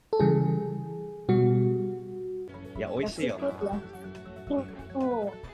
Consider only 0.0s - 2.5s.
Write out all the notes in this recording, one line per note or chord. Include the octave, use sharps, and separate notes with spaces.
A4
C#3 E3 G3 G#4
B2 G3 F#4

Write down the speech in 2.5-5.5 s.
い。いや、美味しいよな。そうそ